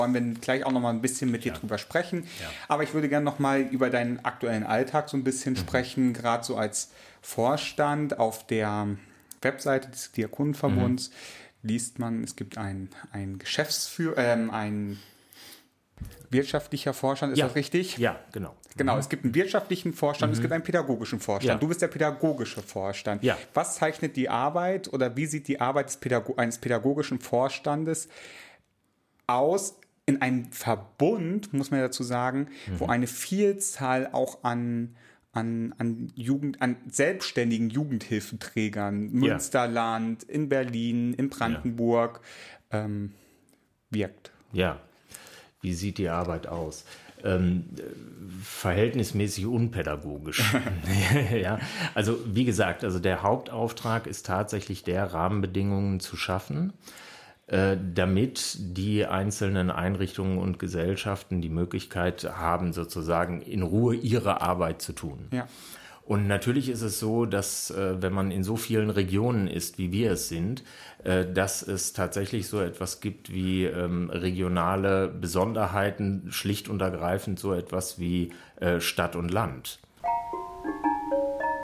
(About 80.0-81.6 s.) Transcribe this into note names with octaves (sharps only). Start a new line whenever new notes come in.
F5 G5 A#5
F#4
D4 D#4 G4
D4 D#4 G#5 A#5
C#5
D#5 A#5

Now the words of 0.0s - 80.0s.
wollen wir gleich auch noch mal ein bisschen mit dir drüber sprechen. Aber ich würde gerne noch mal über deinen aktuellen Alltag so ein bisschen sprechen, gerade so als Vorstand auf der Webseite des Diakonenverbunds liest man, es gibt ein, ein Geschäftsführer, ähm, ein wirtschaftlicher Vorstand, ist das richtig? Ja, genau. Genau, es gibt einen wirtschaftlichen Vorstand, es gibt einen pädagogischen Vorstand. Ja. Du bist der pädagogische Vorstand. Ja. Was zeichnet die Arbeit oder wie sieht die Arbeit des Pädago eines pädagogischen Vorstandes aus in einem Verbund, muss man dazu sagen, wo eine Vielzahl auch an an, an Jugend, an selbstständigen Jugendhilfenträgern, Ja. Münsterland, in Berlin, in Brandenburg, ähm, wirkt. Ja. Wie sieht die Arbeit aus? Ähm, verhältnismäßig unpädagogisch. ja, also wie gesagt, also der Hauptauftrag ist tatsächlich der, Rahmenbedingungen zu schaffen, äh, damit die einzelnen Einrichtungen und Gesellschaften die Möglichkeit haben, sozusagen in Ruhe ihre Arbeit zu tun. Ja. Und natürlich ist es so, dass äh, wenn man in so vielen Regionen ist, wie wir es sind, äh, dass es tatsächlich so etwas gibt wie ähm, regionale Besonderheiten, schlicht und ergreifend so etwas wie äh, Stadt und Land.